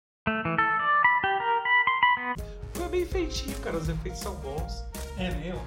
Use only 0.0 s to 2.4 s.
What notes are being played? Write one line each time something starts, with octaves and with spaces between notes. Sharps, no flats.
A3
E3
A4
D5
B5
G4
A#4
B5
C6
B5
B3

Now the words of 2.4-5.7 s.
O filme é bem feitinho, cara, os efeitos são bons. É meu?